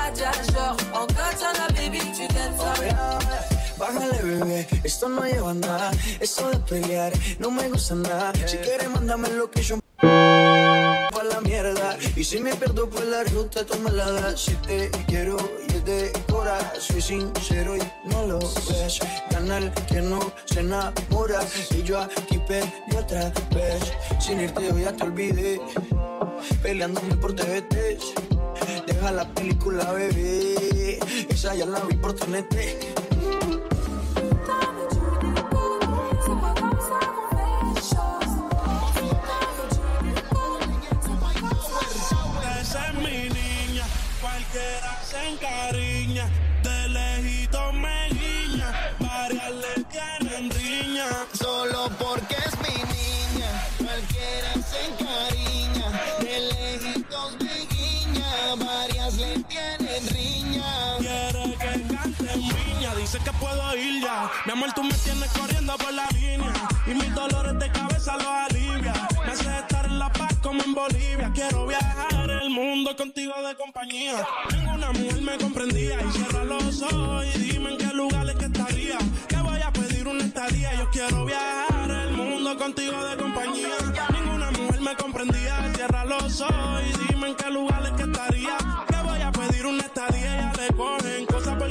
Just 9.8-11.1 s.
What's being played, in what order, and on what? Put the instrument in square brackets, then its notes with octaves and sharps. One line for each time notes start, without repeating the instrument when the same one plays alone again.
[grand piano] E3 [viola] C#5 G5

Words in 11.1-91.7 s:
pa' la mierda. Y si me pierdo por la ruta, tú me la das. Si te quiero y es de cora, soy sincero y no lo ves. Canal que no se enamora. Y yo aquí perdí otra vez. Sin irte, yo ya te olvidé. Peleándome por TVT. Deja la película, bebé. Esa ya la vi por TNT. Mi amor, tú me tienes corriendo por la línea, y mis dolores de cabeza los alivia. Me hace estar en La Paz como en Bolivia. Quiero viajar el mundo contigo de compañía. Ninguna mujer me comprendía y cierra los ojos y dime en qué lugares que estaría. Que voy a pedir una estadía. Yo quiero viajar el mundo contigo de compañía. Ninguna mujer me comprendía. Cierra los ojos y dime en qué lugares